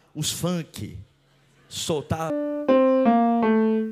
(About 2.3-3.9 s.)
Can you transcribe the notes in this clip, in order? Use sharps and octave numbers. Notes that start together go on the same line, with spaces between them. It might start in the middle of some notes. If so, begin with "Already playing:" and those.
Already playing: D4
C4
A#3
A3